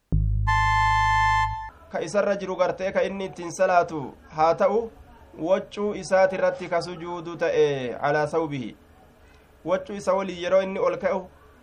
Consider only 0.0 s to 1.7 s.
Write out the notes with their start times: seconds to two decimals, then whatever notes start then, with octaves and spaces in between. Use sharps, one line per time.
0.12 G#1
0.47 A5 C6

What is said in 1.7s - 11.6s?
كإسر جرو غرتي كإني تنسلاتو هاتو وجه إسات الرتي كسجود تأي على ثوبه وجه إسا ولي يرو إني أولكأو